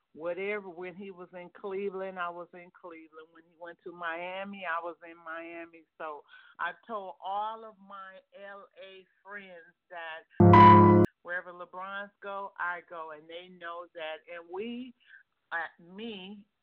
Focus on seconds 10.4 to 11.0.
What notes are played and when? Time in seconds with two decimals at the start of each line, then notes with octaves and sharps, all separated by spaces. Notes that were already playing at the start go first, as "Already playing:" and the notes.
Already playing: G#2 F3
10.53 B5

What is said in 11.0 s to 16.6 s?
wherever LeBron's go, I go, and they know that. And we, uh, me,